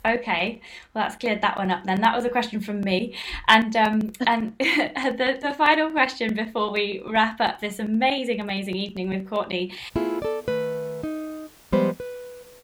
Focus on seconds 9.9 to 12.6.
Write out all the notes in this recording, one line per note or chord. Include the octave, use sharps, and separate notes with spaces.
A3 B3 E4 F4 G#4
A4 D5
D#3 A3 B4
D#4
F3 G3 G#3 B3 B4 C5
B4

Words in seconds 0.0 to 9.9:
Okay, well that's cleared that one up then. That was a question from me, and um, and the the final question before we wrap up this amazing, amazing evening with Courtney